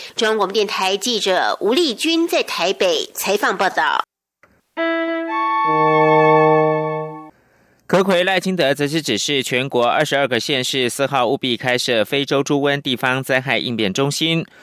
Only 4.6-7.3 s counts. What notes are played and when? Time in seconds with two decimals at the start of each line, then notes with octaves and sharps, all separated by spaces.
4.77 E4
5.27 A5 C#6
5.67 D#3